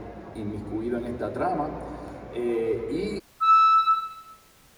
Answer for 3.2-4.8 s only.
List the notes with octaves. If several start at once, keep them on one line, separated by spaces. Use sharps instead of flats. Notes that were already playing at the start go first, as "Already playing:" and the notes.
E6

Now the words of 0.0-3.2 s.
inmiscuido en esta trama. Eh,